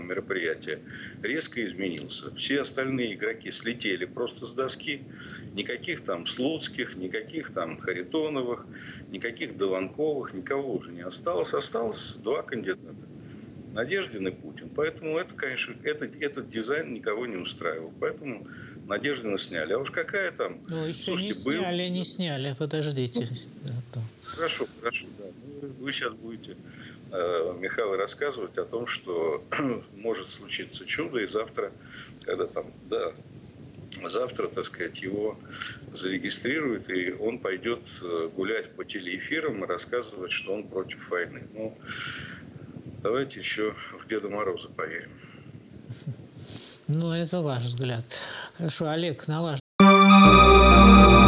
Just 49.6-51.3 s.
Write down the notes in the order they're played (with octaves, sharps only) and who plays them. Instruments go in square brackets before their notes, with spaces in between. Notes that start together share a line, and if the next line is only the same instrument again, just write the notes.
[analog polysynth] G3 D6
D#6
B1 D#6
D6
A#2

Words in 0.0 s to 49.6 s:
мероприятия резко изменился. Все остальные игроки слетели просто с доски. Никаких там Слуцких, никаких там Харитоновых, никаких Дованковых, никого уже не осталось. Осталось два кандидата. Надеждин и Путин. Поэтому это, конечно, этот, этот дизайн никого не устраивал. Поэтому Надеждина сняли. А уж какая там... Ну, еще Слушайте, не был... сняли, не сняли, подождите. Ну, хорошо, хорошо, да. Ну, вы сейчас будете, э, Михаил, рассказывать о том, что может случиться чудо, и завтра, когда там, да, завтра, так сказать, его зарегистрируют, и он пойдет э, гулять по телеэфирам и рассказывать, что он против войны. Ну, давайте еще в Деда Мороза поверим. Ну, это ваш взгляд. Хорошо, Олег, на ваш